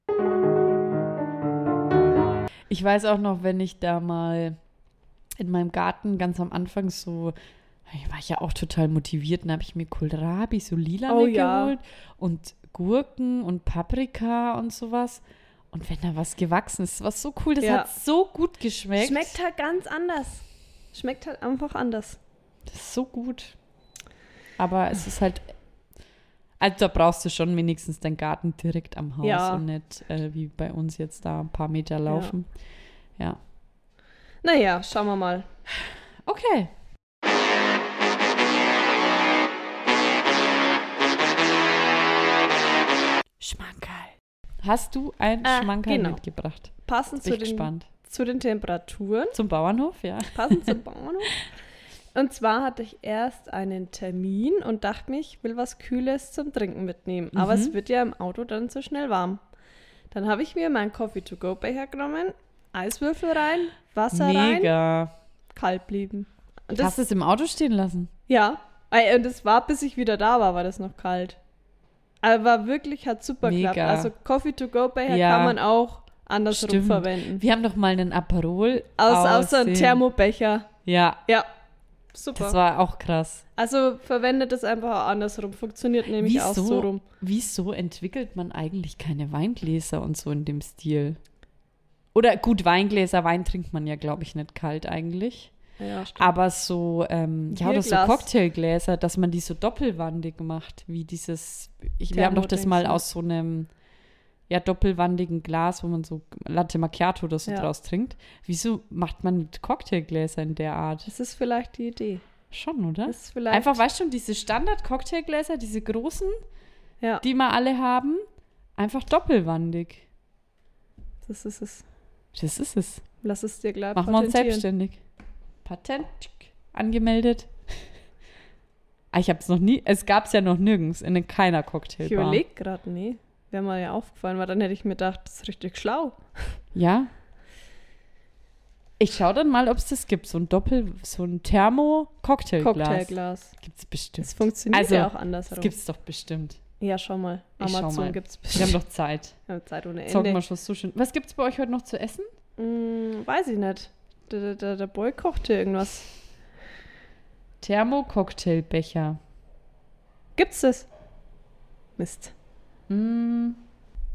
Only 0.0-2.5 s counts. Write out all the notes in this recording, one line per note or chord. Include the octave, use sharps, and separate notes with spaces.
G#4
G#3 F#4
G#4
F#4
D#3 G#4
F#4
G#3
D#3
D4
D3
D3 F4
D#2 F#4
G#2